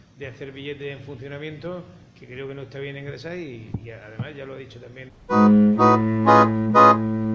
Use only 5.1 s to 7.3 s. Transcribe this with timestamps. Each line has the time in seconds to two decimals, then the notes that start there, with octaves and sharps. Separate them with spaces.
5.30 G#2 D#4 F#4 B4
5.78 A2 D#4 F#4 B4
6.25 C#4 F4 G#4 B4 D#5
6.74 A2 C#4 F4 G#4 B4 D#5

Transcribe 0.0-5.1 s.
de hacer billetes en funcionamiento, que creo que no está bien ingresada y, y además ya lo ha dicho también